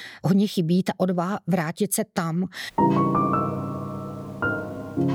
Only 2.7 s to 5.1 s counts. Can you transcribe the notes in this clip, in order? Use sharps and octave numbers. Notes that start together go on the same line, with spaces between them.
C#3 E3 G3 A#5
C#6
D6
E6
F6
C#3 F3